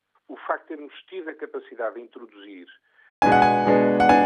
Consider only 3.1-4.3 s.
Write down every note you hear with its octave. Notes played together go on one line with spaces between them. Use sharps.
B2 G#3 B3 D4 G#5
F#5
G#5
B2 G#3 B3 D4
F#5
B3 D4 G#5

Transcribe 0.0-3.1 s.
O facto de termos tido a capacidade de introduzir